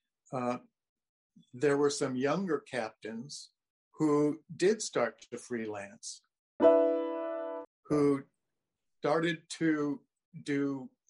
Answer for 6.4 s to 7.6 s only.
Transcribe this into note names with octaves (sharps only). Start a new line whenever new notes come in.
D4 E4 B4 E5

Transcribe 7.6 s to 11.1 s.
who started to do